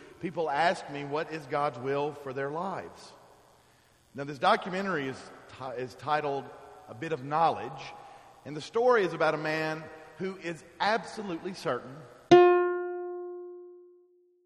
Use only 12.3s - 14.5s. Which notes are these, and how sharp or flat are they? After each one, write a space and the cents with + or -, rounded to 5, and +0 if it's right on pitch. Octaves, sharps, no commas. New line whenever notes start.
F4 +30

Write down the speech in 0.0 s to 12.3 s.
people ask me what is God's will for their lives. Now, this documentary is, t- is titled A Bit of Knowledge, and the story is about a man who is absolutely certain,